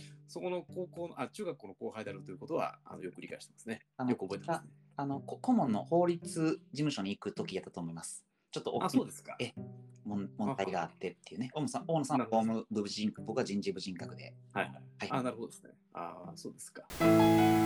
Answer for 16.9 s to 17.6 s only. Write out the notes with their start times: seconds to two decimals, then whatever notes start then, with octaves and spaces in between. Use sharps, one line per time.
17.00 A2 E3 E5
17.19 G#5
17.38 F#5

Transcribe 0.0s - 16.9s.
そこの高校のあ、中学校の後輩であるということはあのよく理解してますね。よく覚えてますね。あの、こ顧問の法律事務所に行く時やったと思います。ちょっと大あ、きいそうですか。え問問題があってっていうね。大野さん、大野さんは法務部人僕は人事部人格で。はいはい。はいあ、なるほどですね。あそうですか。